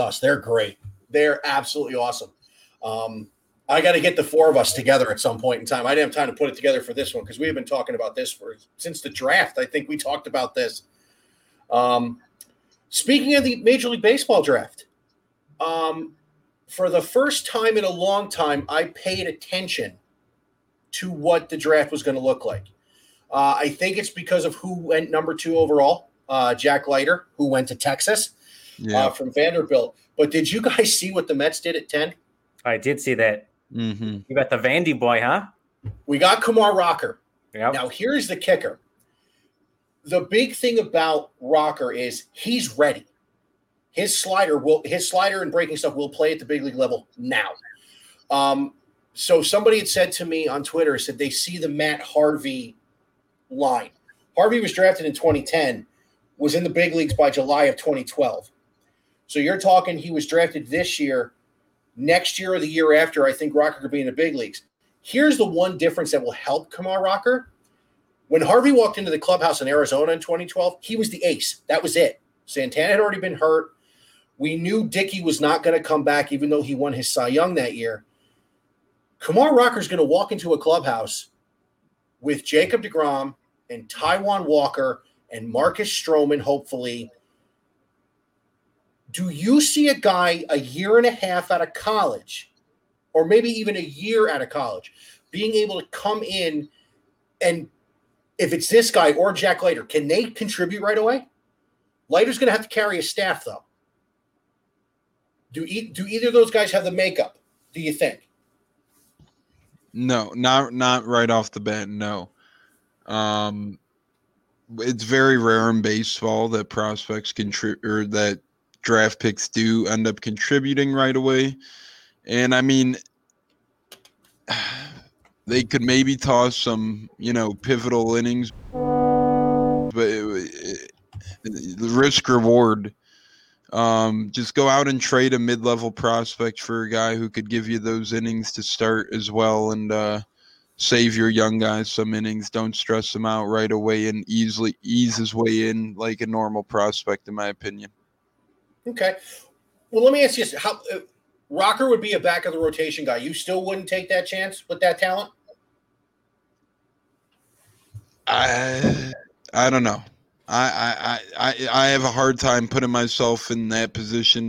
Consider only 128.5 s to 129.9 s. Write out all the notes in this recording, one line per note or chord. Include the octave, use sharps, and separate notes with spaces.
D3 B3